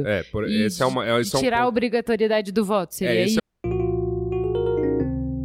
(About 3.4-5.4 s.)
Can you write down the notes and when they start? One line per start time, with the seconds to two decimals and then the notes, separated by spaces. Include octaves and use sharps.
3.64 C2 A#2 F3 F4
3.71 F#4
3.80 F4
4.32 F#4
4.44 G#4
4.55 A#4
4.66 A#4
4.77 D#4
4.83 C#4
5.00 C#2 C3 D#3 C4